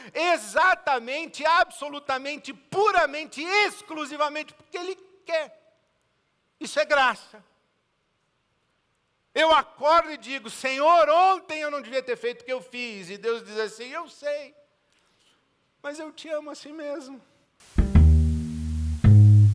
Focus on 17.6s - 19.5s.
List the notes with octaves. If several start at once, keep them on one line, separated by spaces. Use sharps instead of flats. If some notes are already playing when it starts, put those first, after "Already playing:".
G3
D#2
G#2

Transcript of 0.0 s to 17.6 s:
exatamente, absolutamente, puramente exclusivamente porque Ele quer. Isso é graça. Eu acordo e digo, Senhor, ontem eu não devia ter feito o que eu fiz. E Deus diz assim: Eu sei, mas eu te amo assim mesmo.